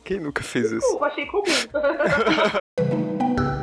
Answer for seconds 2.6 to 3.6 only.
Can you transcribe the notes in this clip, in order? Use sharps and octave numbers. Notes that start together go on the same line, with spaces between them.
C#3 E3 G3 B4
G3 A3 D#4
B3 B4 G5
C#2 G#2 C#3 G4 E6 F#6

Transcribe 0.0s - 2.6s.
Quem nunca fez isso? Desculpa, achei comum.